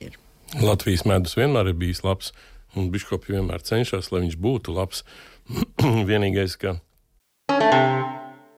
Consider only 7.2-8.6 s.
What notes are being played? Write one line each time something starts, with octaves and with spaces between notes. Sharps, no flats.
C#4
A3
C3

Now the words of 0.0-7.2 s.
Ir. Latvijas medus vienmēr ir bijis labs. Un biškopi vienmēr cenšas, lai viņš būtu labs. Vienīgais, ka